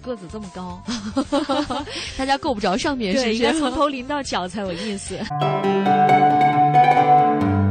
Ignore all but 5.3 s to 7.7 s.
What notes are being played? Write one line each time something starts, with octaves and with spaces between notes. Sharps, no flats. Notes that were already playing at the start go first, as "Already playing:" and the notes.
Already playing: D3
G3 E5
G3
D3 F#5
D2 F#5
D3
F#5
D3
B3 F#5
G5
F#5
D3
D2
G2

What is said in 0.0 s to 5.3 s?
个子这么高，大家够不着上面，是不是？应该从头淋到脚才有意思。